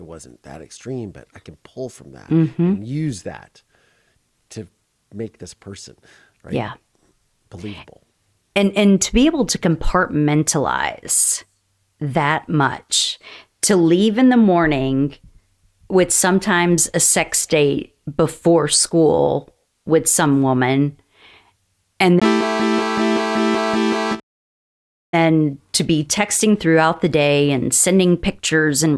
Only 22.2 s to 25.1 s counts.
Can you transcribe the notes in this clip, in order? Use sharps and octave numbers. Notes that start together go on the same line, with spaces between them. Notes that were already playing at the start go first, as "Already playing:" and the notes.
A3 E4 G4